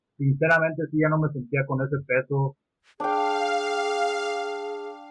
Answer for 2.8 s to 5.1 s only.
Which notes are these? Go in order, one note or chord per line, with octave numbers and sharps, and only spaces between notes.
D4 G#4 F5 G5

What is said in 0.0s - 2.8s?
Sinceramente sí ya no me sentía con ese peso